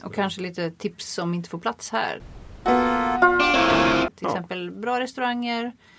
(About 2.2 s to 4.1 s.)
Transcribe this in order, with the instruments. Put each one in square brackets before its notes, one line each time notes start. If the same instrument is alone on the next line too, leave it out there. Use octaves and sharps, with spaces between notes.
[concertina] A#3 F4 A4 [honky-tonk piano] B3 F#4
[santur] F4
[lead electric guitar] D4 [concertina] G4
[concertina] A3 A#3 C#5 [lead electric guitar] C4 E4
[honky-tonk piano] D2